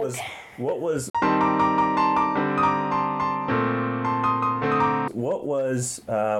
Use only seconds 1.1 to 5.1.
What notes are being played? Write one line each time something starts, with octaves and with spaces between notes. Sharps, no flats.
A#5
D#3 G3 C4 A5 C6
A#5 D6
A#5 D6
A#5 D6
A5 C6
A#5 D6
D3 G3 C4
D#6
A#5 D6
A5 C6
A5 C6
A#2 A3 C4
A5 C6
C6 D#6
C6 D#6
D3 A3 C4
D#6
A#5 D6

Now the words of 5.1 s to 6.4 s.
what was uh,